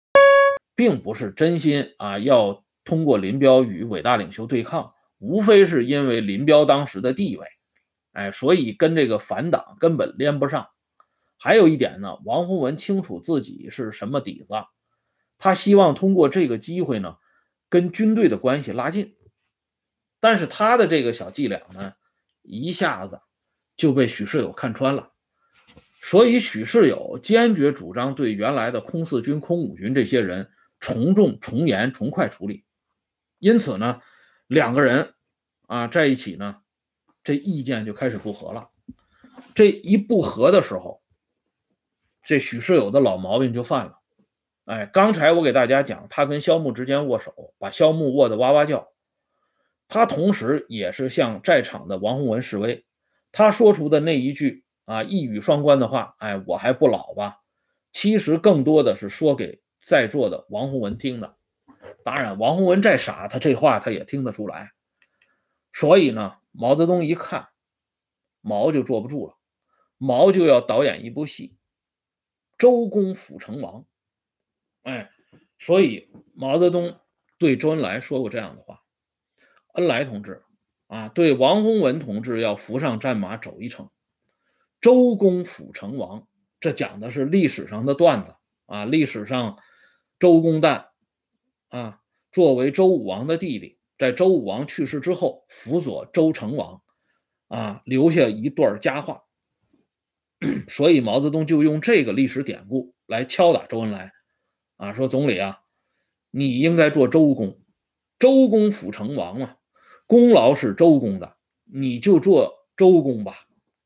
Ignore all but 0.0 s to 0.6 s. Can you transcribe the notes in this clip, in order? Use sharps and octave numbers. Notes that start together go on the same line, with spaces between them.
C#5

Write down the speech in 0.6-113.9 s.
并不是真心啊要通过林彪与伟大领袖对抗，无非是因为林彪当时的地位，哎，所以跟这个反党根本连不上。还有一点呢，王洪文清楚自己是什么底子，他希望通过这个机会呢，跟军队的关系拉近。但是他的这个小伎俩呢，一下子就被许世友看穿了，所以许世友坚决主张对原来的空四军、空五军这些人从重、从严、从快处理。因此呢，两个人啊在一起呢，这意见就开始不合了。这一不合的时候。这许世友的老毛病就犯了，哎，刚才我给大家讲，他跟肖木之间握手，把肖木握得哇哇叫。他同时也是向在场的王洪文示威，他说出的那一句啊一语双关的话，哎，我还不老吧？其实更多的是说给在座的王洪文听的。当然，王洪文再傻，他这话他也听得出来。所以呢，毛泽东一看，毛就坐不住了，毛就要导演一部戏。周公辅成王，哎，所以毛泽东对周恩来说过这样的话：“恩来同志啊，对王洪文同志要扶上战马走一程。周公辅成王，这讲的是历史上的段子啊。历史上，周公旦啊，作为周武王的弟弟，在周武王去世之后，辅佐周成王啊，留下一段佳话。”所以毛泽东就用这个历史典故来敲打周恩来，啊，说总理啊，你应该做周公，周公辅成王嘛，功劳是周公的，你就做周公吧。